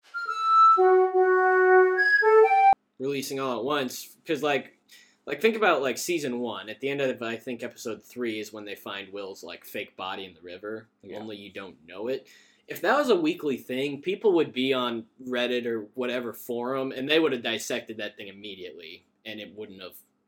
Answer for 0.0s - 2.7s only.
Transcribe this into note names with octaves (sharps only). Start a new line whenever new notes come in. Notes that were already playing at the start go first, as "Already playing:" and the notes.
F6
E6
F#4
F#4
G#6
A4
G5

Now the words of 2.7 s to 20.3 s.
releasing all at once because like like think about like season one at the end of I think episode three is when they find Will's like fake body in the river. Yeah. Only you don't know it. If that was a weekly thing, people would be on Reddit or whatever forum and they would have dissected that thing immediately and it wouldn't have